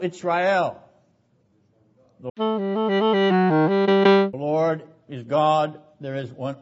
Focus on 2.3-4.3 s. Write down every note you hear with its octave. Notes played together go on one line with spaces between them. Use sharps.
A3
G3
A3
G3
A3
G3
F#3
D#3
G3
G3
G3